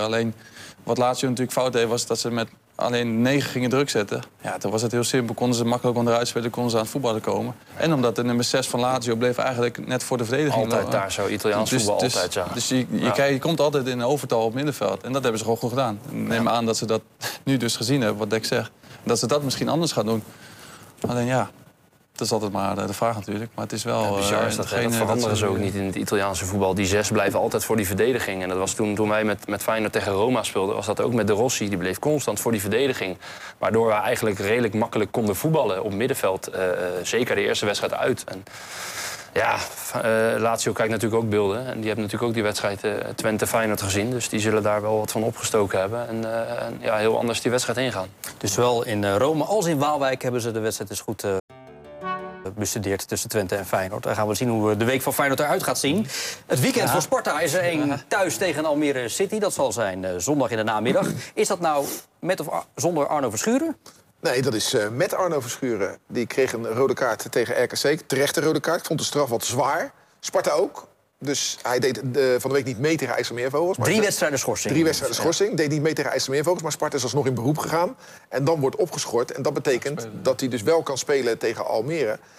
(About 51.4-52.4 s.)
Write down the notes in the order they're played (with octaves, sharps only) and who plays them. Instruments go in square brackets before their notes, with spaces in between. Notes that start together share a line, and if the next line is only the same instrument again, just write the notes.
[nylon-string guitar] C3
D2
D3
[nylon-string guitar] F#3 [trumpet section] F#4
[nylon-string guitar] D2